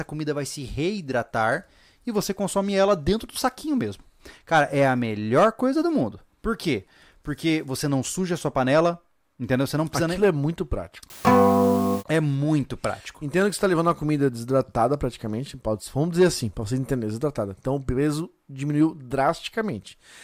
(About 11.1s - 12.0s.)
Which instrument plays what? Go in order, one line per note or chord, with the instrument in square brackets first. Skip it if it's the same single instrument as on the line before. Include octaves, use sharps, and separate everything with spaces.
[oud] G2 B3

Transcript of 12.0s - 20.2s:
É muito prático. Entenda que você está levando uma comida desidratada praticamente, pode, vamos dizer assim, para você entender, desidratada. Então o peso diminuiu drasticamente.